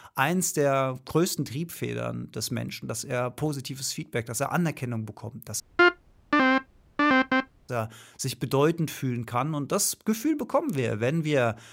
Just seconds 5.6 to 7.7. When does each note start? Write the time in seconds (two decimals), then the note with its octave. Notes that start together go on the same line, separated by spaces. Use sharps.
5.79 F4
6.33 D4
6.39 C4
6.99 D4
7.11 C4
7.32 C4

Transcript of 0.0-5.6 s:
eins der größten Triebfedern des Menschen, dass er positives Feedback, dass er Anerkennung bekommt, dass